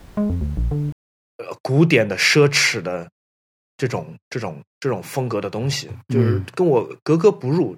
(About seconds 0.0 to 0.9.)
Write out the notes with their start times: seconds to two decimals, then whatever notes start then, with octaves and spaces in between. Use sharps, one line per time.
0.17 G#3
0.30 F2
0.41 D2
0.57 A#1
0.71 D3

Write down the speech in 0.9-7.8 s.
呃古典的奢侈的这种这种这种风格的东西，就是嗯跟我格格不入。